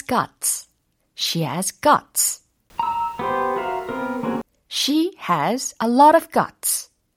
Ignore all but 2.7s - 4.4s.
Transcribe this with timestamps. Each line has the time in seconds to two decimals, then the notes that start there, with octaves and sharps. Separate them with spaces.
2.79 A#5 E6
3.19 B3 G4 C5
3.56 F#4 A#4 E5 F5
3.89 B3 C4 A#4
4.23 A#3 C4 C#4 F#4 G#4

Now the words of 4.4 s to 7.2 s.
She has a lot of guts.